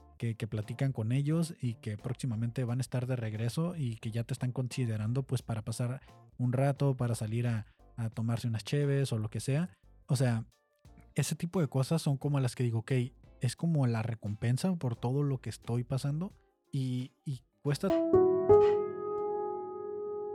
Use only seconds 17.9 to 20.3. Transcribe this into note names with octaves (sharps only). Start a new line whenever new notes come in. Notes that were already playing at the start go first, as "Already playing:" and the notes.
Already playing: E4
F#4
G#4